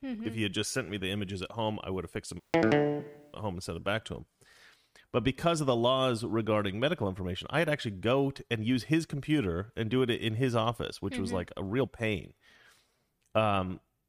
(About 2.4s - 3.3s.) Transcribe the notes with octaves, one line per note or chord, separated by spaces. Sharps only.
E3
A2
D3